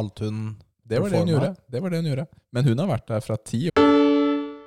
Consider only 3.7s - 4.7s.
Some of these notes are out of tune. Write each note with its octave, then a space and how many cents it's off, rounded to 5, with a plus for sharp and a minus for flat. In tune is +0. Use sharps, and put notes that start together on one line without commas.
D4 -35 A4 +0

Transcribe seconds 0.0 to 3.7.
alt hun det var det hun gjorde. Det var det hun gjorde. Men hun har vært der fra ti